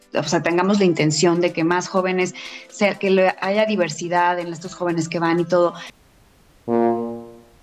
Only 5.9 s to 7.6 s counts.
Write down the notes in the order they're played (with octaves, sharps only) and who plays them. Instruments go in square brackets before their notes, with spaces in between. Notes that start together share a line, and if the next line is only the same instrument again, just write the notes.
[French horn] A#2